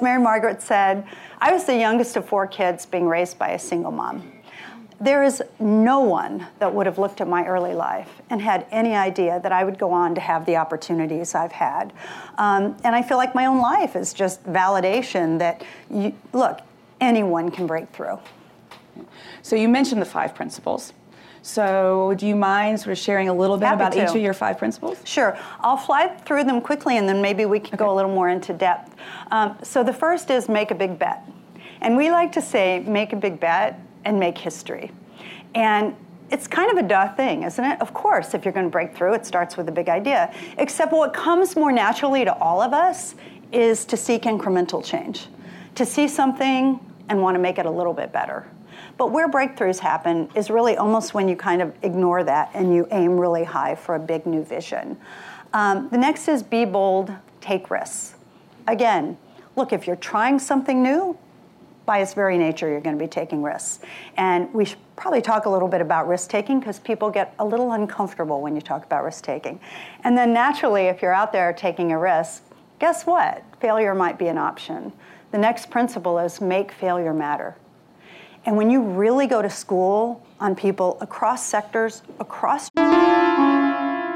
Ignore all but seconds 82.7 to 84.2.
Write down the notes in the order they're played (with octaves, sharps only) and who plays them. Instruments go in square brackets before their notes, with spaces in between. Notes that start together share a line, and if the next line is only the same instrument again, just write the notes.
[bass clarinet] D4 [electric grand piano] E4
[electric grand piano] F4
[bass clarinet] C#4